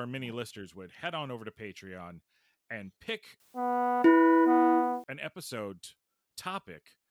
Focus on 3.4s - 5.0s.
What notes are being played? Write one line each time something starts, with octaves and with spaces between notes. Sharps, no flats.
B3
E4 B4
B3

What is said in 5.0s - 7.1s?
an episode topic